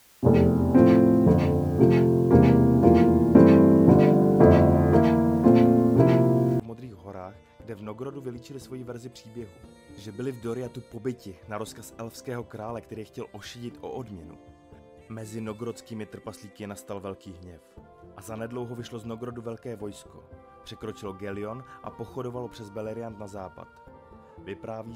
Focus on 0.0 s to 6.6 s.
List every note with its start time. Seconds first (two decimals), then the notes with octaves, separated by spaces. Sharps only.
0.23 F1 E2 C3
0.74 A2 F3 C4
1.26 G1 F2 D3
1.79 C3 F3 A3
2.31 E1 E2 C3 E3 A#3
2.83 F1 E2 E3 A#3 F4
3.35 G2 E3 A3 C4
3.87 G1 G2 D3 F3
4.39 G1 F2 D3 A3 E4
4.91 E3 A#3 E4
5.44 A#2 A3 C4 F4
5.96 C3 F3 A#3 E4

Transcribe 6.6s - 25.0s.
v Modrých horách, kde v Nogrodu vylíčili svoji verzi příběhu. Že byli v Doriatu pobyti na rozkaz elfského krále, který chtěl ošidit o odměnu. Mezi nogrodskými trpaslíky nastal velký hněv. A zanedlouho vyšlo z Nogrodu velké vojsko. Překročilo Gelion a pochodovalo přes Beleriand na západ. Vypráví